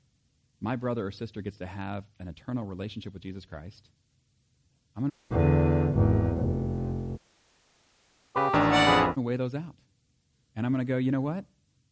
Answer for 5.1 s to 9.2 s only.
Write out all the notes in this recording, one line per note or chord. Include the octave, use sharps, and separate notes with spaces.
E2 D3
G#1 E2
F1
C#3 G4 B4
A1 D#3 D4
A#3 D5 F#5
F2 G#4 B4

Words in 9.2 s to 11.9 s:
to weigh those out. And I'm going to go, you know what?